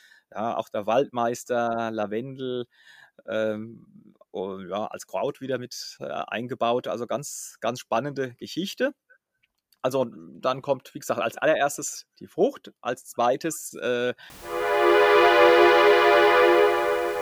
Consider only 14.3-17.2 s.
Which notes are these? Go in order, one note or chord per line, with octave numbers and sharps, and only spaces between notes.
F4 G#4 B4 D5